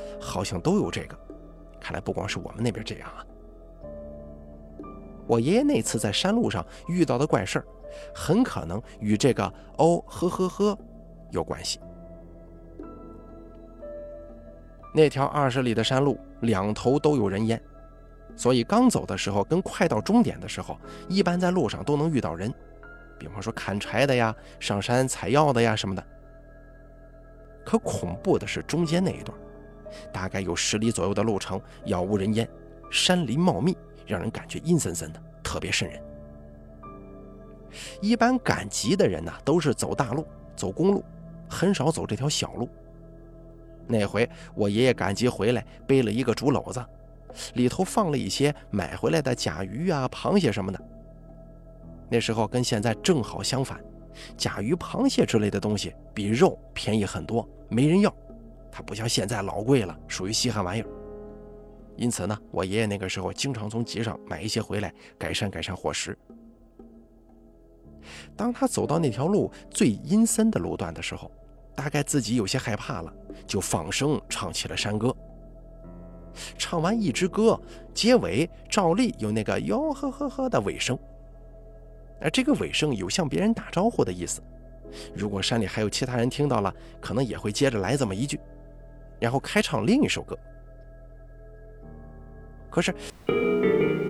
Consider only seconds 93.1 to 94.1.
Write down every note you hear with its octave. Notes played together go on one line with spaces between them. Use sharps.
F#3 B3 E4 G#4 A#4
D#3 F#3 A#3 D4 G4 A4
G#4 A#4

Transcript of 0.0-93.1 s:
好像都有这个。看来不光是我们那边这样啊。我爷爷那次在山路上遇到的怪事儿，很可能与这个哦呵呵呵有关系。那条二十里的山路两头都有人烟。所以刚走的时候，跟快到终点的时候，一般在路上都能遇到人，比方说砍柴的呀、上山采药的呀什么的。可恐怖的是中间那一段，大概有十里左右的路程，杳无人烟，山林茂密，让人感觉阴森森的，特别瘆人。一般赶集的人呢，都是走大路、走公路，很少走这条小路。那回我爷爷赶集回来，背了一个竹篓子，里头放了一些买回来的甲鱼啊、螃蟹什么的。那时候跟现在正好相反，甲鱼、螃蟹之类的东西比肉便宜很多，没人要。它不像现在老贵了，属于稀罕玩意儿。因此呢，我爷爷那个时候经常从集上买一些回来，改善改善伙食。当他走到那条路最阴森的路段的时候，大概自己有些害怕了，就放声唱起了山歌。唱完一支歌，结尾照例有那个吆喝呵呵的尾声。而这个尾声有向别人打招呼的意思。如果山里还有其他人听到了，可能也会接着来这么一句，然后开唱另一首歌。可是